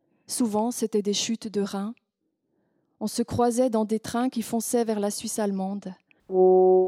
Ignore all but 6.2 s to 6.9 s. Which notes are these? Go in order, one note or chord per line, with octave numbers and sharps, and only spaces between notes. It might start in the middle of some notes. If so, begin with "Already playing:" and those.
F#3